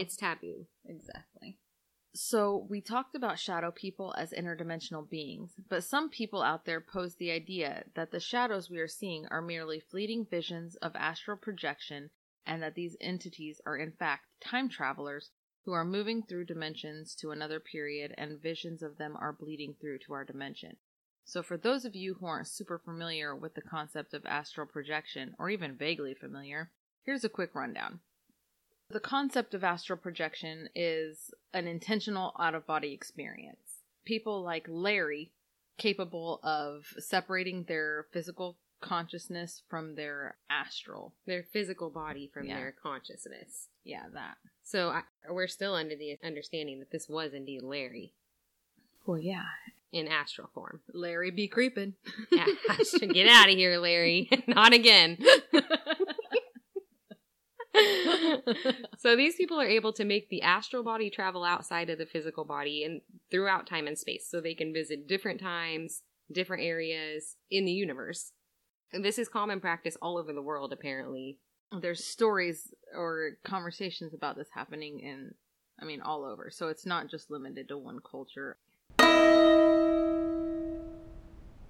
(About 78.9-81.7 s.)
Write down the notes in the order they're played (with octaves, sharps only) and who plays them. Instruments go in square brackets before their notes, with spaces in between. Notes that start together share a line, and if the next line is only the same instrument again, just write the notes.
[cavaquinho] E4 D#5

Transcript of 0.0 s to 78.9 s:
It's taboo. Exactly. So, we talked about shadow people as interdimensional beings, but some people out there pose the idea that the shadows we are seeing are merely fleeting visions of astral projection and that these entities are in fact time travelers who are moving through dimensions to another period and visions of them are bleeding through to our dimension. So, for those of you who aren't super familiar with the concept of astral projection, or even vaguely familiar, here's a quick rundown. The concept of astral projection is an intentional out of body experience. People like Larry, capable of separating their physical consciousness from their astral. Their physical body from Yeah. their consciousness. Yeah, that. So I, we're still under the understanding that this was indeed Larry Well, yeah. in astral form. Larry be creeping. Yeah, Get out of here, Larry. Not again. so these people are able to make the astral body travel outside of the physical body and throughout time and space so they can visit different times, different areas in the universe. And this is common practice all over the world apparently. There's stories or conversations about this happening in, I mean, all over. So it's not just limited to one culture.